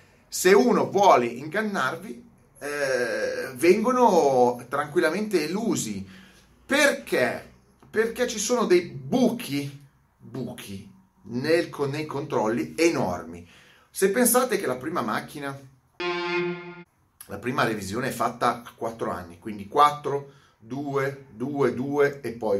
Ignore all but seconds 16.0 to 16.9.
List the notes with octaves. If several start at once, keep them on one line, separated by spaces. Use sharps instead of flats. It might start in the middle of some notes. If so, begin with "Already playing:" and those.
Already playing: F3